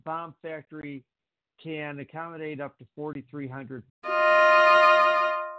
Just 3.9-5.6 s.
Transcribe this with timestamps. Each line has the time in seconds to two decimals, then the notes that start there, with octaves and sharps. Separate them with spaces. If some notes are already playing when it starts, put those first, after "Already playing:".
4.09 F4 D#5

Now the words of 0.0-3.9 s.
bomb factory can accommodate up to 4,300